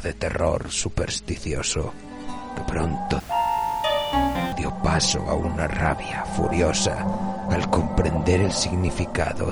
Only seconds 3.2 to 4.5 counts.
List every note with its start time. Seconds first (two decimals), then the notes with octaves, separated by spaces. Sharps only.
3.29 F5 A5 A#5
3.84 D5 D#5
4.12 B1 C#4
4.35 F3 C4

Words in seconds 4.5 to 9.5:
dio paso a una rabia furiosa al comprender el significado